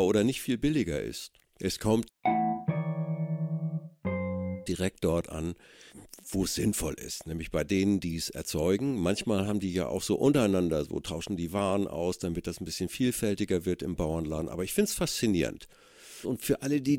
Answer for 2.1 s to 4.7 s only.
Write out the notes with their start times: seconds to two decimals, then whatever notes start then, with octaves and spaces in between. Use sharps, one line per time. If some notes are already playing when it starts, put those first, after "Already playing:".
2.25 E2 A3 E4 E5 F#5
2.68 D#3 E3 C#5 D5
4.05 F#2 C5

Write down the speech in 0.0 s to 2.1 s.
oder nicht viel billiger ist, es kommt